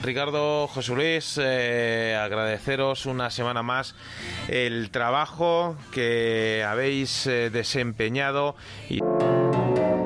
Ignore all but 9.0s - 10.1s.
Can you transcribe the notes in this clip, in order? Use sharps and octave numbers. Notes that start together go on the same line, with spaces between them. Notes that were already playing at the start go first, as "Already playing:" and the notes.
Already playing: D3 F3 A3 C#4 F4
C3
D2 B2 D3 F#3
G#2